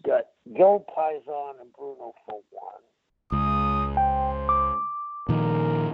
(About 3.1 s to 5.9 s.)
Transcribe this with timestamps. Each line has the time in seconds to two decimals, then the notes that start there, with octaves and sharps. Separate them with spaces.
3.32 C#2 D#6
3.97 C5 G5
4.49 D6
5.29 A#2 D#3 F3 A#4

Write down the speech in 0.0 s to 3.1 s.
got Gil Paisan and Bruno for one.